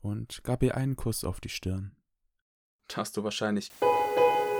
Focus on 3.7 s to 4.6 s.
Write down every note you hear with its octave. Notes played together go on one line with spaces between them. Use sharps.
G#4 B4
G#4 B4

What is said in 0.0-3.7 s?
und gab ihr einen Kuss auf die Stirn. Da hast du wahrscheinlich